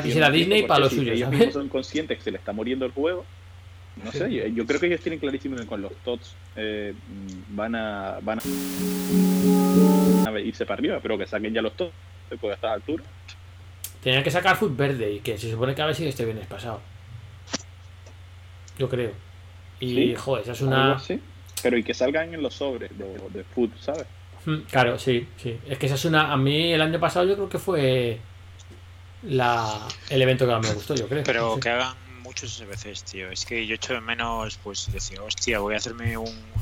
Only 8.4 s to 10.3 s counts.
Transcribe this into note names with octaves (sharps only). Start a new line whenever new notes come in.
F#3 A3 C#4 G#4
F#3 A3 C#4 G#4
F#3 A3 C#4 G#4
F#3 A3 C#4 G#4
F#3 A3 D4 A4
F#3 A3 D4 A4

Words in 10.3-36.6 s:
a irse para arriba, pero que saquen ya los TOTS pues a estas alturas. tenían que sacar Food Verde y que se supone que a ver si este viernes pasado. Yo creo. Y, Sí, joder, esa es una. Pero y que salgan en los sobres de, de food, ¿sabes? Mm, Claro, sí, sí. Es que esa es una. A mí el año pasado yo creo que fue la, el evento que más me gustó, yo creo. Pero que hagan muchos SBCs, tío. Es que yo echo de menos, pues, decir, hostia, voy a hacerme un.